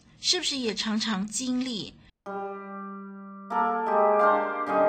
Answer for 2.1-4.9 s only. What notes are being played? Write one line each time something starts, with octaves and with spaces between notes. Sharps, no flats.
G3
A#3 A4
G#3 G4
D4 C5 F5
D3 G3 C#4 D#5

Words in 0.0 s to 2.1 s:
是不是也常常经历